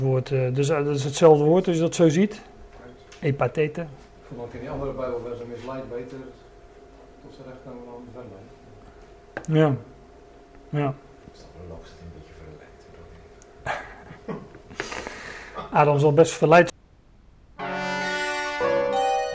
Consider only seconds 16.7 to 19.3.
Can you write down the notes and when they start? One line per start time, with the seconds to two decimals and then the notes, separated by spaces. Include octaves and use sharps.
17.59 C#3 F#3 D4
18.01 F#4 A#6
18.61 C#2 B4 C#5
18.93 D#5 G5 F#6